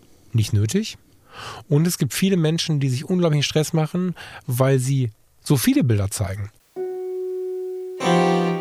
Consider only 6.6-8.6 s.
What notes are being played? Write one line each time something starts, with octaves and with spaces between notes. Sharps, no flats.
F#4
F3 B3 C4 D#4 G4 C#5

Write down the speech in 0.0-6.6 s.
Nicht nötig. Und es gibt viele Menschen, die sich unglaublichen Stress machen, weil sie so viele Bilder zeigen.